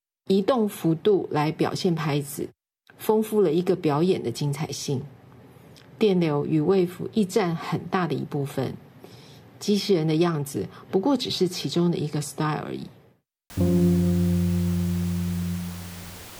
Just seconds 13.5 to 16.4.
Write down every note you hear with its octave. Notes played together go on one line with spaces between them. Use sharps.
F#2 F3